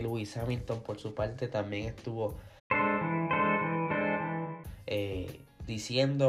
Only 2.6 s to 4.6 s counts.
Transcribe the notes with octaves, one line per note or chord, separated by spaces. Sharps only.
G#3 D4 A4 C5
E3
G#3 D4 A4 C5
E3
G#3 D4 A4 C5
E3